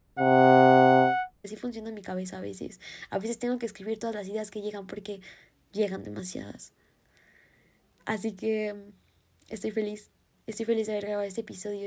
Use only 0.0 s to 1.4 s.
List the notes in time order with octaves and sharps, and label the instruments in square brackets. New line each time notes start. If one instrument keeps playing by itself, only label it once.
[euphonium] C3 [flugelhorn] F#5